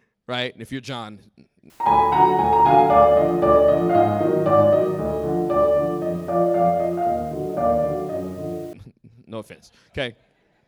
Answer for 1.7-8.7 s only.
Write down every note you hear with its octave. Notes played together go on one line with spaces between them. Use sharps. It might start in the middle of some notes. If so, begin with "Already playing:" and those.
A#5
D2 G#5 B5
D3 F#3 F#5 A#5
D2 G#5
A#5
D3 F#3 F5 G#5
D2 D5 F5
D3 F3 D#5
D2 D5
D3 F3 D#5
F5
G#2 D#5
D#3 F#3 D#5
G#2 D5
D#3 F#3 D#5
D2
D3 F3
D2 D5
D3 F3
F2 D#5
F3 D5 F5
F2 D5 F5
F3 D#5
F5
D#2 D#5
D3 F#3
D#5
D#2 D5 F5
D3 F#3
F#2 D#5
D3 F3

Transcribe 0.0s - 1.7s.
right? And if you're John,